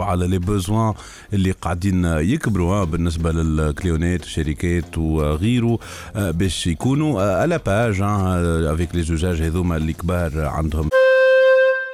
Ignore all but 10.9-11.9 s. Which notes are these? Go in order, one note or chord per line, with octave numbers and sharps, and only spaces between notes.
C5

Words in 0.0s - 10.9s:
على لي بوزوان اللي قاعدين يكبروا بالنسبة للكليونات الشركات وغيره آه، باش يكونوا الا باج افيك لي زوجاج هذوما اللي كبار عندهم